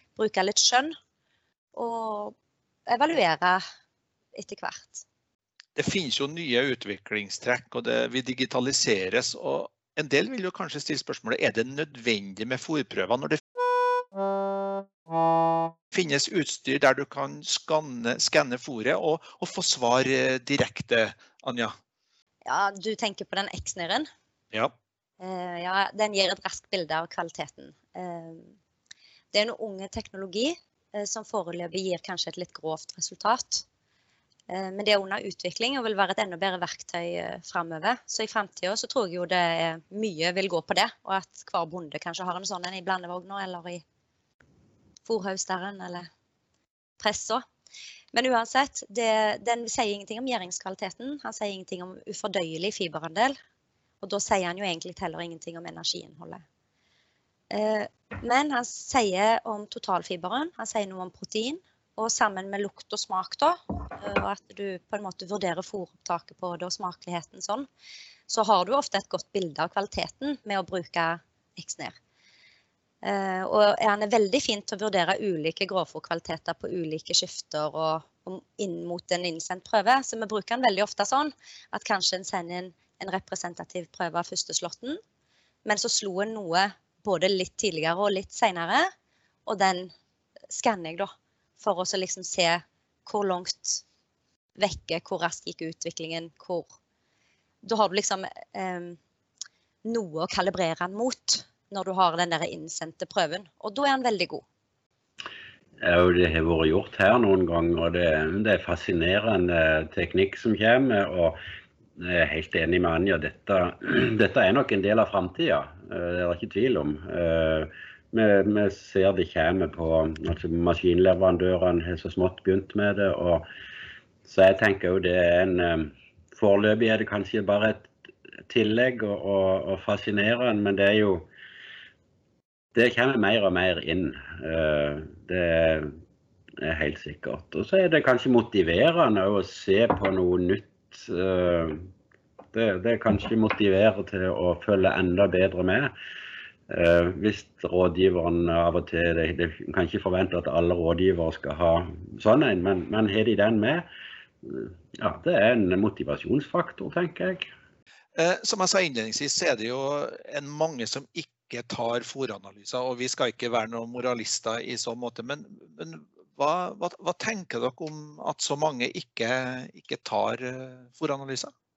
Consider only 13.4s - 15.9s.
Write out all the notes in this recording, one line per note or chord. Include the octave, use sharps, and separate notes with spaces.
B4
G3
E3